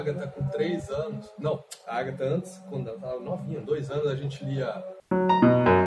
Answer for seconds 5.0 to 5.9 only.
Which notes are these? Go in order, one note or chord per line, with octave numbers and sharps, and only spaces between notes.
F#3
A#5
B2
F#2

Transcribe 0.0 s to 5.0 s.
Agatha com três anos. Não, a Agatha antes, quando ela estava novinha, dois anos, a gente lia